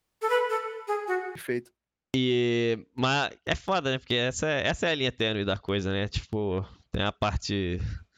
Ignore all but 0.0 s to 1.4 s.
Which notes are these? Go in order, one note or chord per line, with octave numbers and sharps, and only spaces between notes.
A4
B4
A4
G#4
F#4